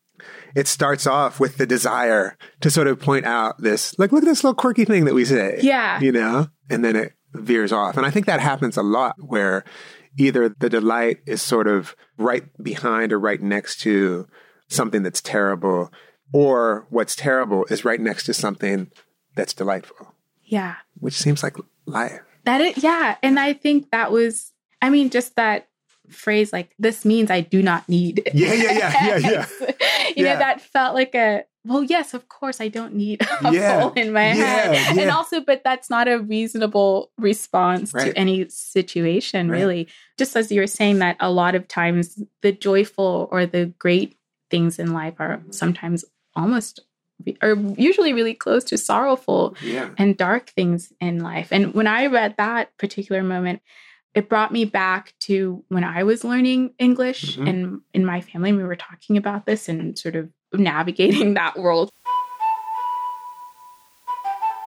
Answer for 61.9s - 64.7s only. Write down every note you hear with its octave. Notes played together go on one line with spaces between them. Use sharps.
B5
A5
B5
B5
G5
A5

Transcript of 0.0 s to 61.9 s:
It starts off with the desire to sort of point out this, like, look at this little quirky thing that we say. Yeah. You know? And then it veers off. And I think that happens a lot where either the delight is sort of right behind or right next to something that's terrible or what's terrible is right next to something that's delightful. Yeah. Which seems like life. That is, yeah. And I think that was, I mean, just that phrase, like, this means I do not need. Yeah, yeah, yeah, yeah, yeah. you yeah. know, that felt like a, well, yes, of course, I don't need a yeah. hole in my yeah, head. And also, but that's not a reasonable response right. to any situation, right. really. Just as you were saying, that a lot of times the joyful or the great things in life are sometimes almost are usually really close to sorrowful yeah. and dark things in life. And when I read that particular moment, it brought me back to when I was learning English mm-hmm. and in my family, we were talking about this and sort of navigating that world